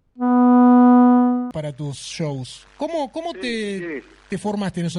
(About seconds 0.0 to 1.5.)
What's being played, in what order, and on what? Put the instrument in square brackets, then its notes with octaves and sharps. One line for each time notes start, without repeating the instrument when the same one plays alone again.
[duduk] B3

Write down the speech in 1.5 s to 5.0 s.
para tus shows. ¿Cómo, cómo te, te formaste en eso?